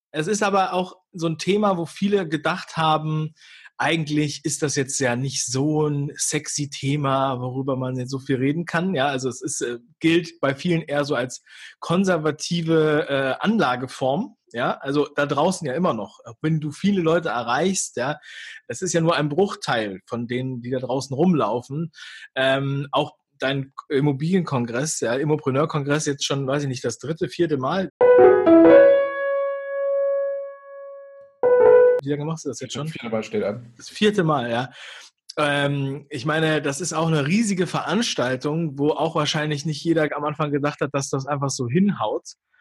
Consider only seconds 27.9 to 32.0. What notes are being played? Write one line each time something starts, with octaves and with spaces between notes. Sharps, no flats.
B4
F#4
G#4
E4
B4
C#5
B4
A4
B4